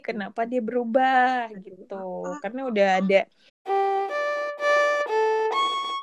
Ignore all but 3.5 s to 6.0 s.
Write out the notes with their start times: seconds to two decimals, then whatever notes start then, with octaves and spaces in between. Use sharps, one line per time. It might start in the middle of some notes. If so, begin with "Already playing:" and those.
3.67 G4
4.12 D5
4.60 D5
5.09 A4
5.54 C#6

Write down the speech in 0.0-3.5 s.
Kenapa dia berubah? Gitu. karena udah ada